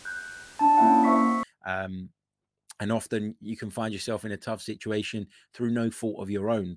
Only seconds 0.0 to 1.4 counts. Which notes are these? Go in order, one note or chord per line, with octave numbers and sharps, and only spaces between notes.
F#6 G6
D4 A5
A#3 C#4 D4 E4 E5 F#5
C5 E5 C#6 B6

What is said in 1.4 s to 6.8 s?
Um, and often you can find yourself in a tough situation through no fault of your own.